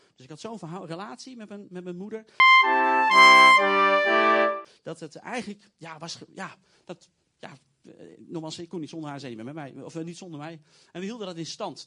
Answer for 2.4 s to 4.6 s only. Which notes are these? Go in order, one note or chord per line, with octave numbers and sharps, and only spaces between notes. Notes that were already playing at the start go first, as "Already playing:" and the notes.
Already playing: C6
C4 E4 G4 A5
G3 C4 E4 G4 C6
G3 D4 G4 D5
A3 E4 G4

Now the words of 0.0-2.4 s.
Dus ik had zo'n relatie met mijn, met mijn moeder,